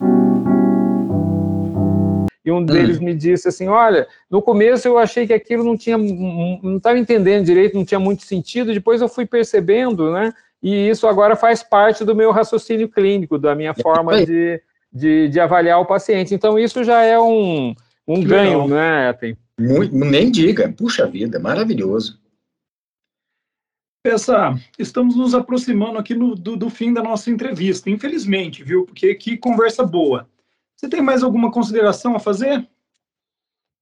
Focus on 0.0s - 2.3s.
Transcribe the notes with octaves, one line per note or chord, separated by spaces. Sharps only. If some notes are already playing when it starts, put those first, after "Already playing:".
Already playing: B2 G3 C#4 E4
B2 G3 C#4 E4
G2 E3 G3
G2 E3 G3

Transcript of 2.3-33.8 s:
e um deles hum. me disse assim, olha, no começo eu achei que aquilo não tinha, não estava entendendo direito, não tinha muito sentido, depois eu fui percebendo, né, e isso agora faz parte do meu raciocínio clínico, da minha forma de, de, de avaliar o paciente, então isso já é um, um ganho, legal. né, Ethem? Nem diga, puxa vida, maravilhoso. Essa, estamos nos aproximando aqui no, do, do, fim da nossa entrevista, infelizmente, viu? Porque que conversa boa. Você tem mais alguma consideração a fazer?